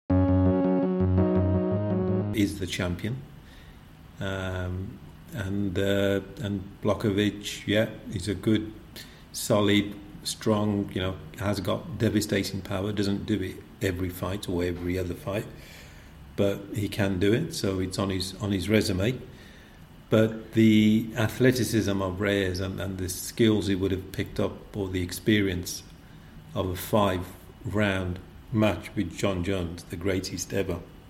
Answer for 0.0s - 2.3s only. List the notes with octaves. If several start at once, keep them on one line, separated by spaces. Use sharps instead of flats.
F#2 C#4
F#2
F#3
F#3
F#3
F#2
F#3 D#4
F#2
F#3
G#2
F#3
G#2